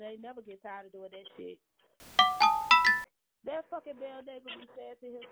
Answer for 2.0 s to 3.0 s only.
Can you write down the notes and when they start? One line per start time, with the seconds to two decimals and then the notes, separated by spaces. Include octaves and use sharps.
2.19 F#5 D6
2.41 G#5 A5 D#6
2.71 B5 E6 B6 E7
2.85 A6 B6